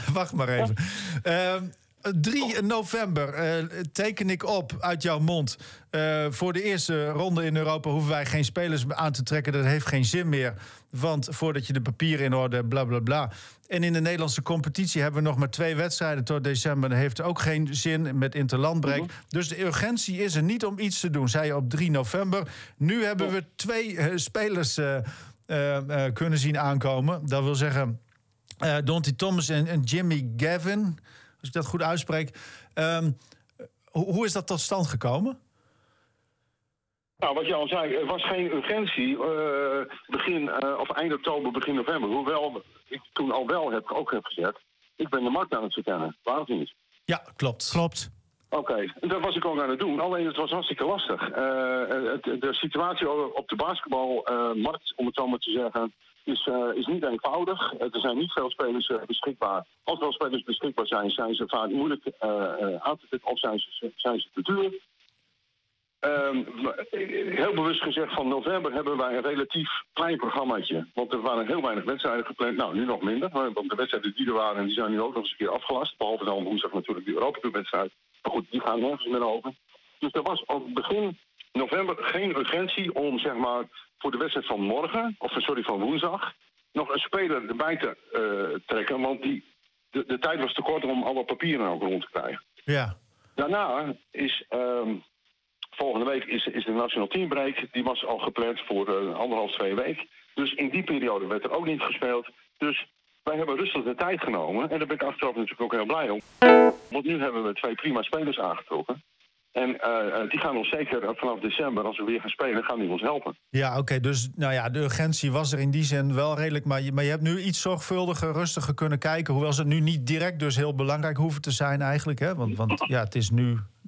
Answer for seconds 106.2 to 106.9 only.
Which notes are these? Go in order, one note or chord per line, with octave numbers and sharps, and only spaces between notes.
B3 E4 A4